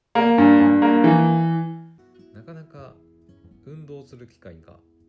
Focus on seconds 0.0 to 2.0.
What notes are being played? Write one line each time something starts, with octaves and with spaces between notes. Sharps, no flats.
A#3
G2
G2
A#3
E3